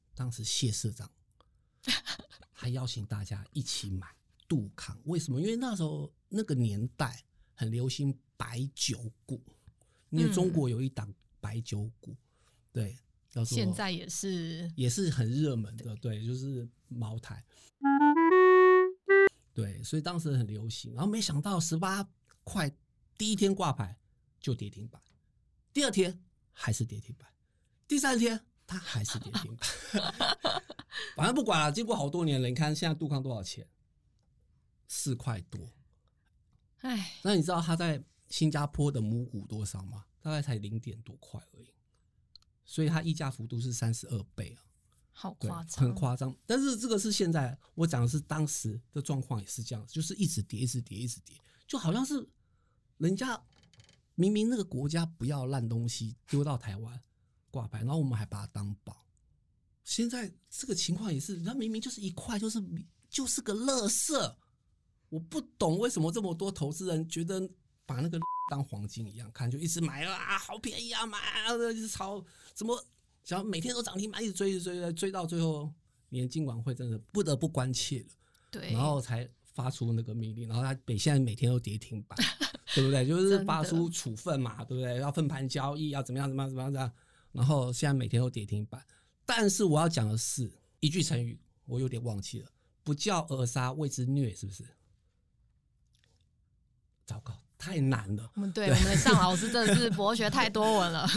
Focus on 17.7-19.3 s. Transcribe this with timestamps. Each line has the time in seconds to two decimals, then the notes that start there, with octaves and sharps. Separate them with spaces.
17.84 C#4
18.00 D4
18.16 E4
18.31 F#4
19.09 G4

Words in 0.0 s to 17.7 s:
当时谢社长还邀请大家一起买杜康，为什么？因为那时候那个年代很流行白酒股，因为中国有一档白酒股，嗯、对，叫做现在也是也是很热门的，对，就是茅台，